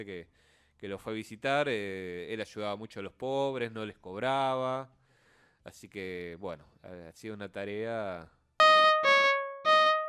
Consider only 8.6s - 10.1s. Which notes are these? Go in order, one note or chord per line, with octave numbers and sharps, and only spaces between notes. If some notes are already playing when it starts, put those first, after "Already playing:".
Already playing: D#5
C#5
D#5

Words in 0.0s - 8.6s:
que, que lo fue a visitar. eh, él ayudaba mucho a los pobres, no les cobraba. Así que, bueno, ha sido una tarea,